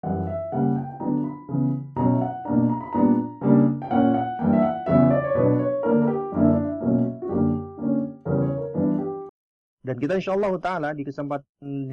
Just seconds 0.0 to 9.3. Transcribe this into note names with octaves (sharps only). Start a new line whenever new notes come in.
F#2 E3 G3 F#5
E5
C#3 G3 A#3 F#5
G5
G5
D3 F#3 B3 D4 A#5
B5
C#3 E3 B3
B2 F#3 C#4 A#5
E5
F#5
B2 A#3 D4 A#5
A#5
B5
A#2 G3 B3 D4 A#5
C#3 G3 A#3 D4
G5
A#2 A#3 C#4 F#5
F#5
G2 E3 A#3 G5
E5
F#5
E2 C#3 F#3 B3 E5
D5
C#5
B2 F#3 B3 D4 B4
C#5
D3 A#3 D4 A#4
A#4
G4
F#2 D3 A#3 D4 E4
D4
E4
B2 F#3 A#3 C#4
F#4
F#2 D3 A#3 G4
D3 A#3 C#4
E2 C#3 G3 C#4 A#4
C#5
A#4
G2 E3 B3 D4 B4
G4